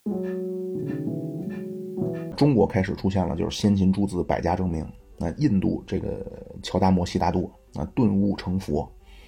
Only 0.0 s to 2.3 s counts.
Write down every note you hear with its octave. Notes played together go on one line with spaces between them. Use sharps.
G#3
F#3
D#3
C#3
D#3
E3
F#3
G#3
F#3
F#3
E3